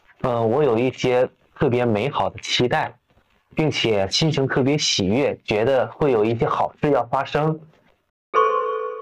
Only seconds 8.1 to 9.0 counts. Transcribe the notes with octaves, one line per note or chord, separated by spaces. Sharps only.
G#4 A4 B4 C5 C6 C#6